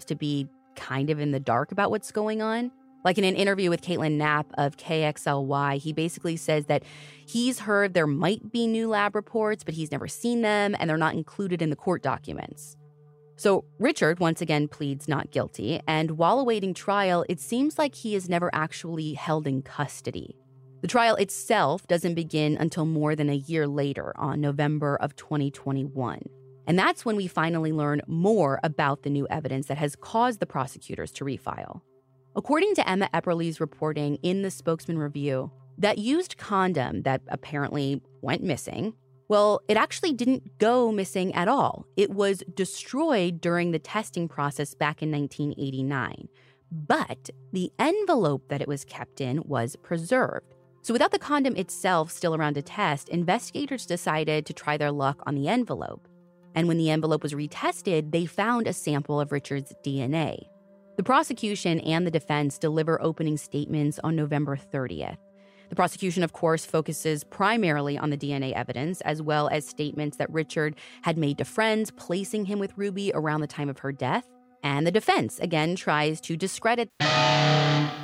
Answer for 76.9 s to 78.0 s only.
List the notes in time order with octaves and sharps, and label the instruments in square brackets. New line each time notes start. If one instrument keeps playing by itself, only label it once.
[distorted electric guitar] D3 D#5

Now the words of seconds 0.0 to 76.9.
to be kind of in the dark about what's going on. Like in an interview with Caitlin Knapp of KXLY, he basically says that he's heard there might be new lab reports, but he's never seen them and they're not included in the court documents. So Richard once again pleads not guilty, and while awaiting trial, it seems like he is never actually held in custody. The trial itself doesn't begin until more than a year later on November of 2021. And that's when we finally learn more about the new evidence that has caused the prosecutors to refile. According to Emma Epperly's reporting in the Spokesman Review, that used condom that apparently went missing, well, it actually didn't go missing at all. It was destroyed during the testing process back in 1989. But the envelope that it was kept in was preserved. So, without the condom itself still around to test, investigators decided to try their luck on the envelope. And when the envelope was retested, they found a sample of Richard's DNA. The prosecution and the defense deliver opening statements on November 30th. The prosecution, of course, focuses primarily on the DNA evidence, as well as statements that Richard had made to friends, placing him with Ruby around the time of her death. And the defense, again, tries to discredit